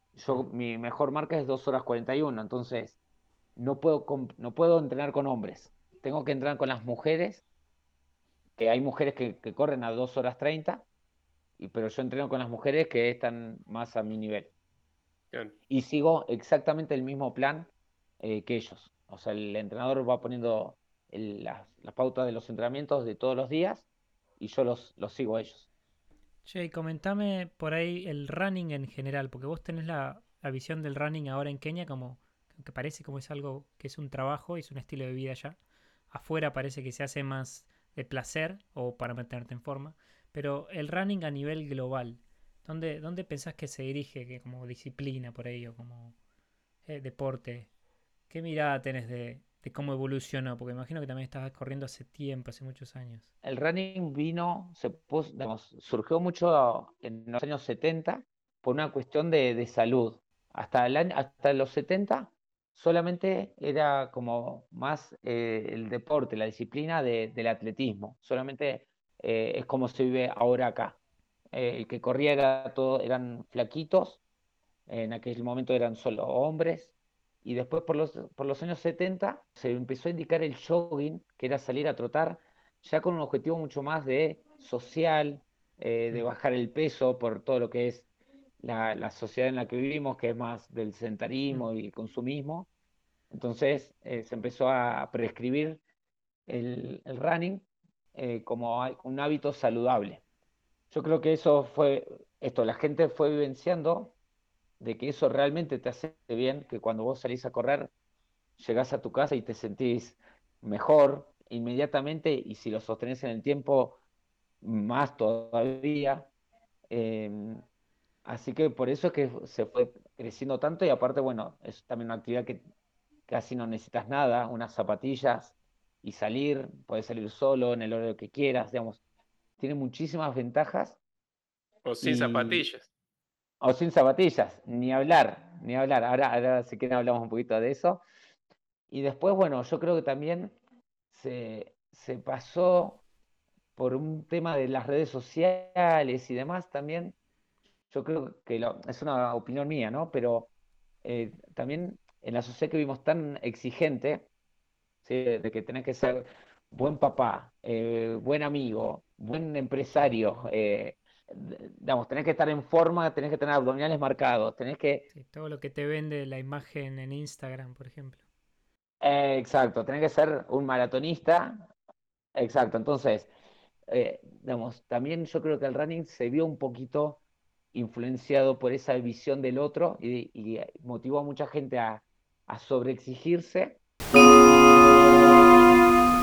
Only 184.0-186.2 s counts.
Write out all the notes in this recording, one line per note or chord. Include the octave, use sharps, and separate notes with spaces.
C#3 B3 F4 D#6 D#7